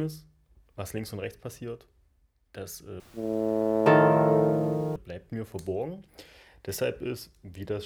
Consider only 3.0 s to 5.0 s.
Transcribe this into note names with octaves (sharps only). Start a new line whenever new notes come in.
A2
D#3 F3 A4